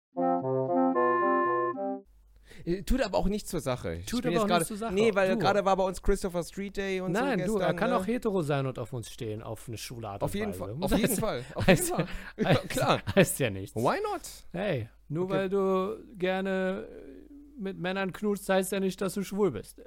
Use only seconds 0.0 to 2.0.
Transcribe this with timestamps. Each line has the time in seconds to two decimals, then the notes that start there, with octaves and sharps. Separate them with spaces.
0.15 F3 C4
0.41 C3
0.67 F3 C4
0.94 B2 F4
1.19 G3 C4
1.46 B2
1.72 G3 C4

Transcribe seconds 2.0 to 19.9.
Äh, Tut aber auch nichts zur Sache. Ich Tut aber auch jetzt nichts zur Sache. Nee, weil gerade war bei uns Christopher Street Day und Nein, so du, er kann ne? auch hetero sein und auf uns stehen, auf eine schwule Art Auf und jeden Weise. Fall. Auf jeden Fall. Auf jeden heißt- Fall. Ja, heißt- klar. Heißt ja nichts. Why not? Hey, nur Okay. weil du gerne äh, mit Männern knutst, heißt ja nicht, dass du schwul bist.